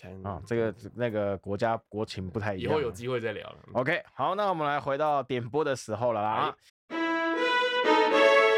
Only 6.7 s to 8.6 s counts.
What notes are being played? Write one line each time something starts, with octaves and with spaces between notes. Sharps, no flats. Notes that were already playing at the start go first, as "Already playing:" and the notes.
E4
B4
D#4 A4
A4 C#5 E5